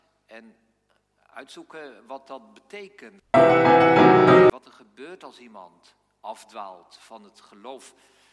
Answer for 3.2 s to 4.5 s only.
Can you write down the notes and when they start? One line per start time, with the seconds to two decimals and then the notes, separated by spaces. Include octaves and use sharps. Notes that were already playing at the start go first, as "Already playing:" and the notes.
3.34 C3 E3 E5
3.49 F#5
3.65 C3 E3 G#5
3.80 F#5
3.96 C3 D#3 F#3 G#5
4.27 C3 D#3 F#3 D#5